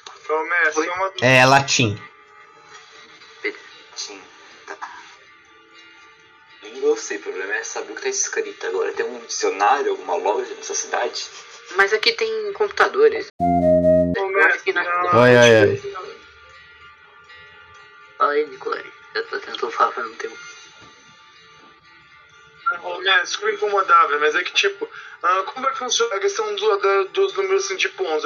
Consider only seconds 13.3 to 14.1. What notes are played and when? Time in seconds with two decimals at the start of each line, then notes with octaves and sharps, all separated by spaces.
13.40 F2 F5
13.61 D#5
13.83 D#5